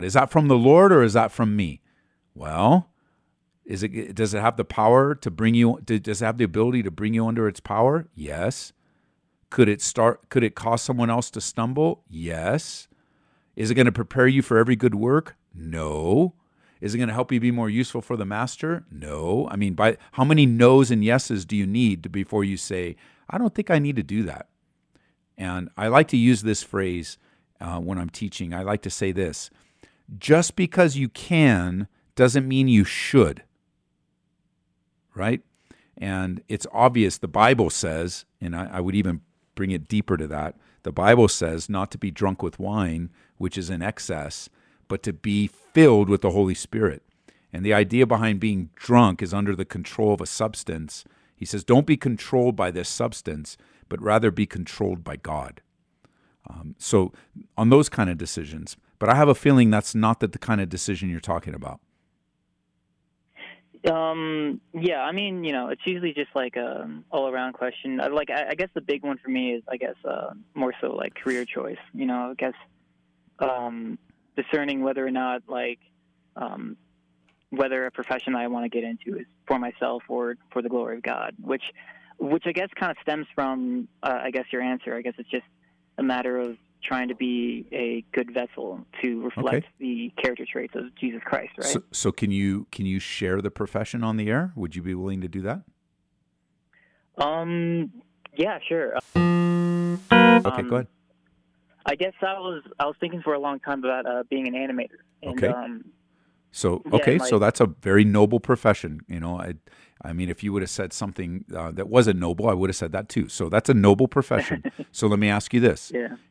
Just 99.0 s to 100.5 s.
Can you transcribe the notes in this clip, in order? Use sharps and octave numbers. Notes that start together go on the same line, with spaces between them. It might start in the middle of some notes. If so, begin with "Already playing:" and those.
F3
F#3 A#3 B4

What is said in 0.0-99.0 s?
Is that from the Lord or is that from me? Well, is it does it have the power to bring you? Does it have the ability to bring you under its power? Yes. Could it start? Could it cause someone else to stumble? Yes. Is it going to prepare you for every good work? No. Is it going to help you be more useful for the master? No. I mean, by how many no's and yeses do you need before you say, "I don't think I need to do that"? And I like to use this phrase uh, when I'm teaching. I like to say this: just because you can doesn't mean you should. Right? And it's obvious. The Bible says, and I, I would even bring it deeper to that. The Bible says not to be drunk with wine, which is in excess, but to be filled with the Holy Spirit. And the idea behind being drunk is under the control of a substance. He says, don't be controlled by this substance, but rather be controlled by God. Um, so, on those kind of decisions, but I have a feeling that's not the, the kind of decision you're talking about. Um, yeah, I mean, you know, it's usually just like a all around question. Uh, Like, I, I guess the big one for me is, I guess, uh, more so like career choice. You know, I guess um, discerning whether or not like um, whether a profession I want to get into is for myself or for the glory of God, which which I guess kind of stems from, uh, I guess, your answer. I guess it's just a matter of trying to be a good vessel to reflect Okay. the character traits of Jesus Christ, right? So, so can you can you share the profession on the air? Would you be willing to do that? Um. Yeah. Sure.